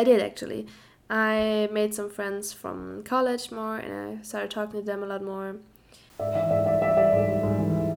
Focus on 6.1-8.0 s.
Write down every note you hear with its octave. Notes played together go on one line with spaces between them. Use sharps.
G#2 D5 E5
E3 D5 E5
G#2 D5 E5
G3 D5 E5
G3 D5 E5
G3 D5 E5
G#2
G3
G#2
E3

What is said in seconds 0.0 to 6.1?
did actually. I made some friends from college more and I started talking to them a lot more.